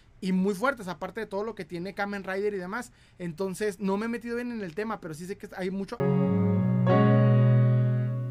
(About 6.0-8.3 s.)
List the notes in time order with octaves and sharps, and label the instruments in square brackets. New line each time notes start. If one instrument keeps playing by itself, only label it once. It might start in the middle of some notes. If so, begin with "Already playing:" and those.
Already playing: [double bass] C#3 [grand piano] F#3 C#4 G#4 C#5
[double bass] G#2
B2
[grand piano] G#3 C#4 F#4 C#5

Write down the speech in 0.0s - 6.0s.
y muy fuertes, aparte de todo lo que tiene Kamen Rider y demás. Entonces, no me he metido bien en el tema, pero sí sé que hay mucho,